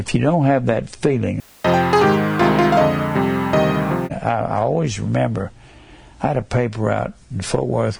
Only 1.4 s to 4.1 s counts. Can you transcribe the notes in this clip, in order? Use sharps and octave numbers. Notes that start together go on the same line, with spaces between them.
F2 C3 F3 D#5
G5
G#4
G#2 D#3 G#3 G4
C2 C3 D#3 G#3 F4
F4
F5
F2 D3 G#3 D#5
F2 C3 G3
D2 C3 D#3 G3 D#5
C3 F3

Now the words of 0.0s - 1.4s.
if you don't have that feeling,